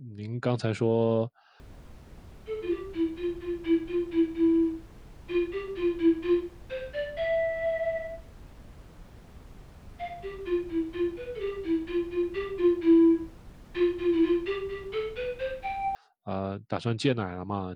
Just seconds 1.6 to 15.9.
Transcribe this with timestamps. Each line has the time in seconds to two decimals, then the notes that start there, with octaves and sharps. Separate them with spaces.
2.47 A4
2.62 F4
2.70 G4
2.94 E4
3.17 F4
3.41 F4
3.64 E4
3.88 F4
4.12 E4
4.35 E4
5.29 F4
5.53 G4
5.76 F4
5.99 E4
6.23 F4
6.70 C5
6.94 D5
7.17 E5
9.99 F5
10.23 G4
10.46 F4
10.70 E4
10.93 F4
11.17 B4
11.35 A4
11.40 G4
11.64 E4
11.87 F4
12.11 F4
12.35 G4
12.58 F4
12.82 E4
13.75 F4
13.99 F4
14.13 E4
14.23 F4
14.46 G4
14.69 G4
14.93 A4
15.16 B4
15.40 C5
15.63 G5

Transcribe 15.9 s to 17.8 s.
呃，打算戒奶了嘛？